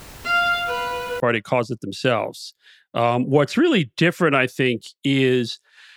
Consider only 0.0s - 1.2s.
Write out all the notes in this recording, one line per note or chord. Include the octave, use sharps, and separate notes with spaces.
F5
B4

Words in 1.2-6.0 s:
Party calls it themselves. Um, what's really different, I think, is